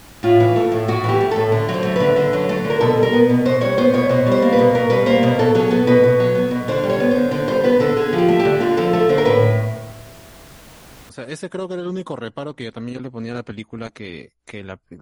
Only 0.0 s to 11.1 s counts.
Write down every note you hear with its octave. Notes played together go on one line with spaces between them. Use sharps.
A2 F4
E3
A3
A2
A2 F#4
E3 G4
A3
A2 A4
D3
F#3
C5
A3
D3 B4
D3
F#3
A3
D3
A#4
B2 A4
G3
A#4
B3
B2
B2 C5
G3 C#5
B3 C5
B2 C#5
B2 C5
G3
C5
A#3
B4
B2
B2 A#4
G3 B4
A#3 C5
B2
B2 A4
F#3 G#4
B3 A4
B2 B4
B2
F#3
B3
B2
D3 C5
G3
C#5
B3
D3 C5
D3 C5
G3 C5
B3 B4
D3 A4
D3 G#4
F3
G4
A3
G4
D3
D3 F4
F3 A4
A3 A4
D3 C5
A#4
A2 B4